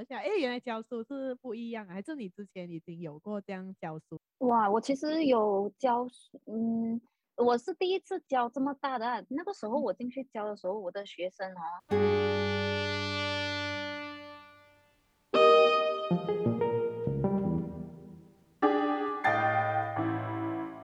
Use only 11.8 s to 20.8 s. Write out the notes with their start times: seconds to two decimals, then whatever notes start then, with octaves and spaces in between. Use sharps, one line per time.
11.91 G2 D4 F#4 G#4
15.34 G4 A#4 D#5
16.11 F3
16.29 G#4
16.46 A#2
16.61 A#4
17.07 C#2
17.24 G3
17.45 E2
18.62 D4 G4 G#4 D5
19.24 A2 D#5 F5 G5 A6 C7
19.96 A1 E4